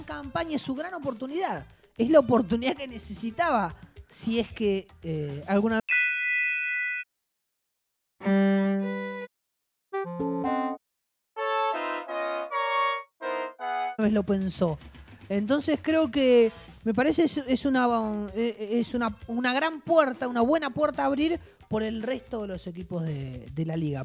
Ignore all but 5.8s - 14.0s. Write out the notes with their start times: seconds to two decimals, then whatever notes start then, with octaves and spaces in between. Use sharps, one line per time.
5.89 F#6 B6 D#7 E7
8.22 G3
8.81 B4
9.93 G4
10.05 F3
10.20 C#4 A4
10.44 C4 D#5 F#5
11.38 A4 C#5
11.73 C4 D#4 F4 B4 C5 E5
12.08 B3 C#4 F4 D#5
12.51 A#4 C#5 D5 A#5 C#6
13.21 B3 D#4 E4 A#4 C5
13.59 B3 G#4 E5 F#5